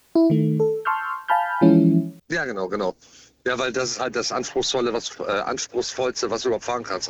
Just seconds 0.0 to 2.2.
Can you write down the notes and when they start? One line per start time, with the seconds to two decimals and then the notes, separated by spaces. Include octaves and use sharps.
0.15 E4
0.30 D#3 A3
0.60 A4
0.85 A5 C6 C#6 E6 F6 G6
1.28 F5 G#5 A5 B5 F6 G6
1.61 E3 F3 G#3 C#4 E4